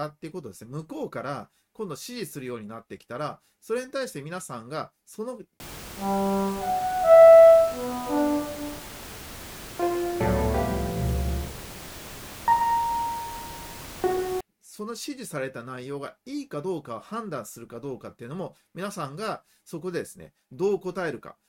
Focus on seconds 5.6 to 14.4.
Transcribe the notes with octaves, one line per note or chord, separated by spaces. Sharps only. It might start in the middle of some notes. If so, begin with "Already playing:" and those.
G3
F#5
E5
B3
D4
F4 C5
F1 C#2 A2 F#3 B3 A4 D5
C2 F3 G4 B4 F5
C#2 B2 F3
A#5
F#4